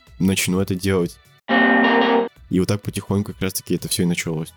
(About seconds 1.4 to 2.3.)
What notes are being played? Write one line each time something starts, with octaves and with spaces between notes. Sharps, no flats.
A#2 G3 C4
A#4
A#4